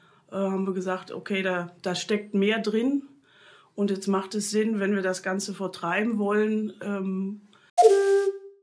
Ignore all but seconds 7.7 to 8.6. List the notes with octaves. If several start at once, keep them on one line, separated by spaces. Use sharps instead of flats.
F5
A4
G4